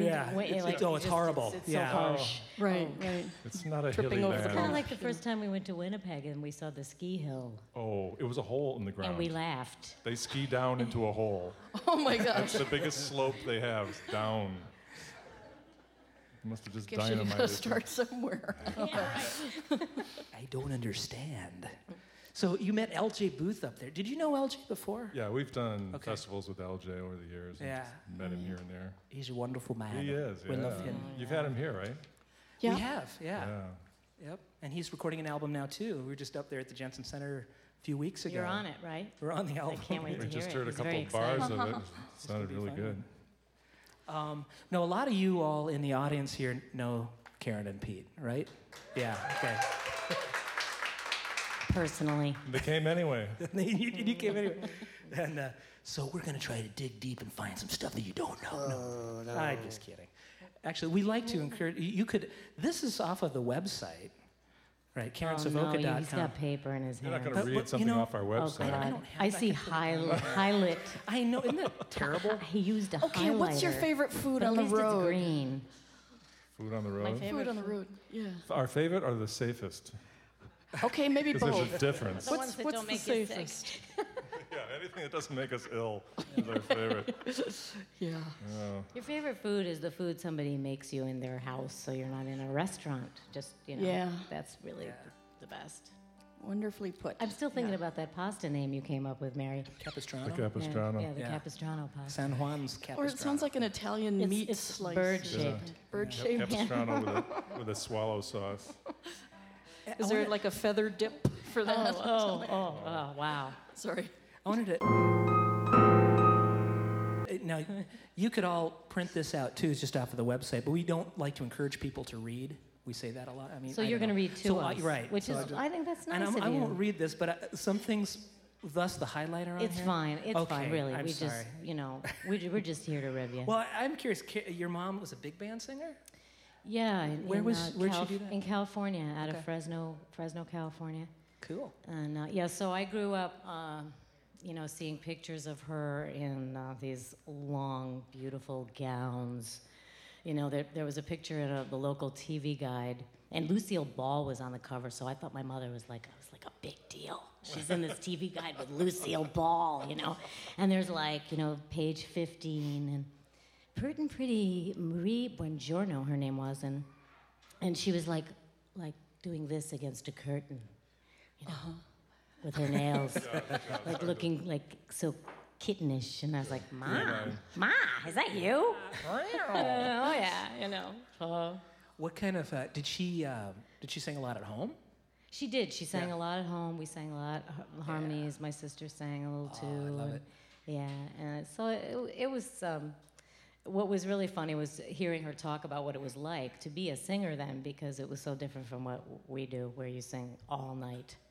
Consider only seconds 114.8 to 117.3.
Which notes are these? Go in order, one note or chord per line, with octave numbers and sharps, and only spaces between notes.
A2 F3 G#3 B3 C6
D#6
D#6
A2 F3 G#3 B3 E6
D#6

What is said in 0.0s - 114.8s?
Yeah. wind- It's- like it's- oh, it's just- horrible. It's, Yeah. so harsh. Oh. right, oh. right. It's not a Tripping hilly over the Kind of like the first time we went to Winnipeg and we saw the ski hill Oh, it was a hole in the ground. and we laughed. They ski down into a hole. Oh my That's gosh. the biggest slope they have is down. You must have just Guess you gotta dynamited. start somewhere. I don't understand. So you met LJ Booth up there. Did you know LJ before? Yeah, we've done Okay. festivals with LJ over the years. and Yeah. just Met him here and there. He's a wonderful man. He is. Yeah. We love him. You've had him here, right? Yeah. We have, yeah. Yeah. Yep. And he's recording an album now too. We were just up there at the Jensen Center a few weeks ago. You're on it, right? We're on the album. I album. can't wait We to hear just it. heard a couple very of bars of it. It sounded really fun. good. Um, no, a lot of you all in the audience here know Karen and Pete, right? Yeah. Okay. Personally. They came anyway. you, you came anyway. And uh, so we're going to try to dig deep and find some stuff that you don't know. no, I'm just kidding. Actually, we like to encourage you. you Could this is off of the website, right? Oh, no, he's got paper in his hand. You're not going to read but, you something know- off our Oh, website. God. don't have I see kind highlight. highlight. I know, isn't that terrible? He used a highlight. Okay, highlighter. what's your favorite food But on at the least it's road? green. Food on the road. My favorite Food on the road. Yeah. Our favorite or the safest? Okay, maybe Because there's a both. difference. The What's, ones that what's don't the make you sick. safest? yeah, anything that doesn't make us ill is our favorite. Yeah. Oh. Your favorite food is the food somebody makes you in their house, so you're not in a restaurant. Just you know, Yeah. that's really the, the best. Wonderfully put. I'm still thinking about that pasta name you came up with, Mary. Capistrano. The Capistrano. Yeah, yeah the Yeah. Capistrano pasta. San Juan's Capistrano. Or it sounds like an Italian It's- meat it's slice. bird-shaped. Bird shaped. Capistrano with a, with a swallow sauce. Is there like a feather dip for that? Oh, oh, oh, wow. Sorry. I wanted